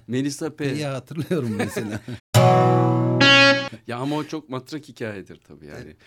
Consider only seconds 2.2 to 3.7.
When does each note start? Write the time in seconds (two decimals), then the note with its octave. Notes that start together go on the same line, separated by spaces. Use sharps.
2.34 B2 E3 F#3
3.21 C#4